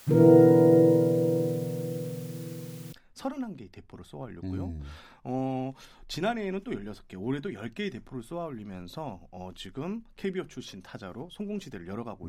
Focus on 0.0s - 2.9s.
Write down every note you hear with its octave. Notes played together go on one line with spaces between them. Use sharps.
B2 D3 E3 B3 E4 A#4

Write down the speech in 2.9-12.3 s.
31개의 대포를 쏘아 올렸고요. 음. 어, 지난해에는 또 16개, 올해도 10개의 대포를 쏘아 올리면서 어, 지금 KBO 출신 타자로 성공시대를 열어가고